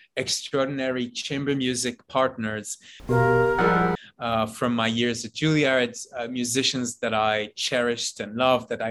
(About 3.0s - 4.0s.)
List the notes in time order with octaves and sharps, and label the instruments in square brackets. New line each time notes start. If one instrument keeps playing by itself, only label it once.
[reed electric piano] B2 [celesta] G4 F5 [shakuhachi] A#4
[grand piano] F3 G3 G#3 [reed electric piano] F#5 [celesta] E6